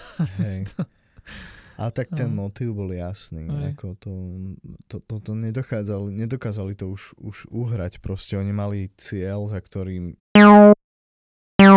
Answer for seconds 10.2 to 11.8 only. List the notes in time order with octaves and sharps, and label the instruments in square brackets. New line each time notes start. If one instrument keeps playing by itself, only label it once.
[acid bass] G#3
G3